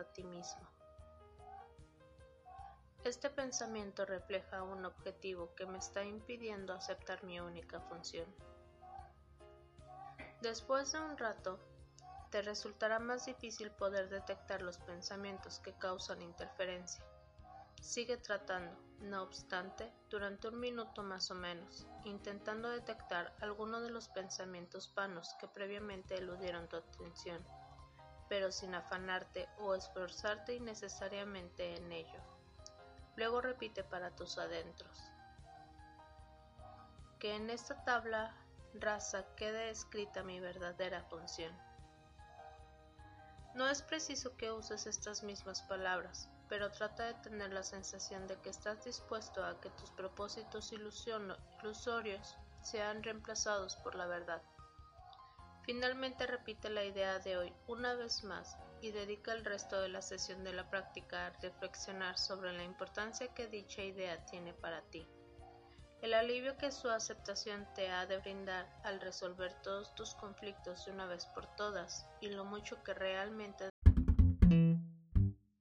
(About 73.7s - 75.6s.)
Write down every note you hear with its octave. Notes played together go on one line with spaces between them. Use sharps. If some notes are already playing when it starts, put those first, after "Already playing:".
F2
E2
E2
F2
F3
E3
G2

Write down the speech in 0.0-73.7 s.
ti mismo. Este pensamiento refleja un objetivo que me está impidiendo aceptar mi única función. Después de un rato, te resultará más difícil poder detectar los pensamientos que causan interferencia. Sigue tratando, no obstante, durante un minuto más o menos, intentando detectar alguno de los pensamientos vanos que previamente eludieron tu atención, pero sin afanarte o esforzarte innecesariamente en ello. Luego repite para tus adentros. Que en esta tabla rasa quede escrita mi verdadera función. No es preciso que uses estas mismas palabras, pero trata de tener la sensación de que estás dispuesto a que tus propósitos ilusorios sean reemplazados por la verdad. Finalmente repite la idea de hoy una vez más y dedica el resto de la sesión de la práctica a reflexionar sobre la importancia que dicha idea tiene para ti, el alivio que su aceptación te ha de brindar al resolver todos tus conflictos de una vez por todas y lo mucho que realmente